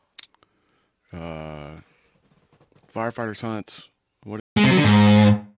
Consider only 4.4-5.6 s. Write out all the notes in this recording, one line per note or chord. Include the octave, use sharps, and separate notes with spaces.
G#3
C3
F#3
D3
G#2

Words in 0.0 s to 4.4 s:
uh, firefighters hunts. What